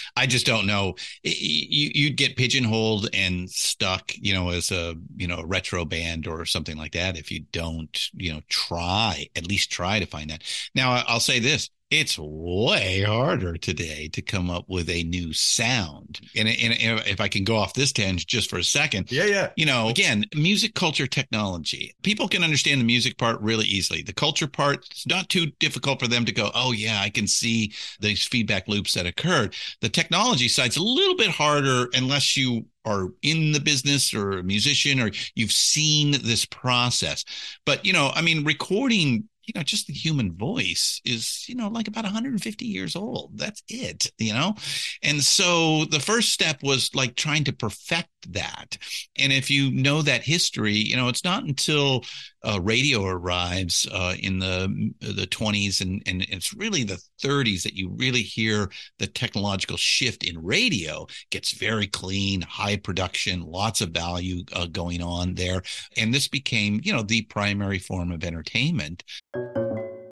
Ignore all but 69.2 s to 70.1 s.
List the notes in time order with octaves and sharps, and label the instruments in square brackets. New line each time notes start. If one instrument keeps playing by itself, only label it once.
[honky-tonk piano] B2 [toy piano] D5
[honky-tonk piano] A#2 [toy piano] C#5
[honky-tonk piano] A2
[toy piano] F#4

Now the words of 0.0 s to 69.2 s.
i just don't know. You you'd get pigeonholed and stuck you know as a you know a retro band or something like that if you don't you know try at least try to find that. Now i'll say this it's way harder today to come up with a new sound. And, and, and, if I can go off this tangent just for a second. Yeah, yeah. You know, again, music culture technology. People can understand the music part really easily. The culture part, it's not too difficult for them to go, oh, yeah, I can see these feedback loops that occurred. The technology side's a little bit harder unless you are in the business or a musician or you've seen this process. But, you know, I mean, recording you know, just the human voice is, you know, like about 150 years old. That's it, you know? And so the first step was like trying to perfect that. And if you know that history, you know, it's not until uh, radio arrives uh, in the the 20s and, and it's really the 30s that you really hear the technological shift in radio gets very clean, high production, lots of value uh, going on there. And this became, you know, the primary form of entertainment